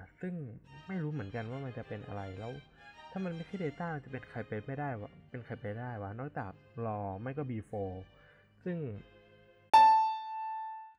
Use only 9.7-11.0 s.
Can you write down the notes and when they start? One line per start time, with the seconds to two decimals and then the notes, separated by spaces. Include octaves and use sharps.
9.74 A5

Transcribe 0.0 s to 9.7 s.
ซึ่งไม่รู้เหมือนกันว่ามันจะเป็นอะไรแล้ว ถ้ามันไม่ใช่ Data จะเป็นใครไปไม่ได้วะเป็นใครไปได้วะนอกจาก รอไม่ก็ B4 ซึ่ง